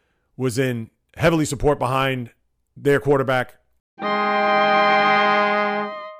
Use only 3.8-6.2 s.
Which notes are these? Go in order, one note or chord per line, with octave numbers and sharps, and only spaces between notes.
G#3 D#5 G5 C6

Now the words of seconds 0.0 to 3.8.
was in heavily support behind their quarterback.